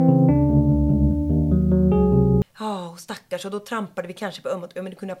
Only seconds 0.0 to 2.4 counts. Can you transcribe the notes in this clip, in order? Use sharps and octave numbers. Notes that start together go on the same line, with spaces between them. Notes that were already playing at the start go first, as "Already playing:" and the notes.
Already playing: E3 C4
C#3
D2 D4
D2
C#2
C#2
D#2
D#2
F#3
F#3
C#2 G#4
C3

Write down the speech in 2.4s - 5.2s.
ja oh, stackars och då trampade vi kanske på ömma ja men du kunde ha